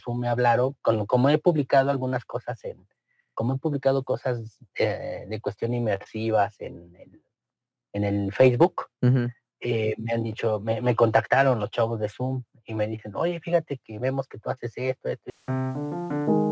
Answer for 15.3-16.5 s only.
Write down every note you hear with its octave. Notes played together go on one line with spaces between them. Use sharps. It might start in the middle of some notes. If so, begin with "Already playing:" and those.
C3
D3
F3
D3
D#3 G#3 D#4